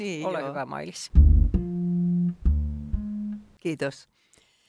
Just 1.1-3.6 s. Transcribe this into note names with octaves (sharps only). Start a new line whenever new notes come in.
F#1 D2
F3
D2
G#3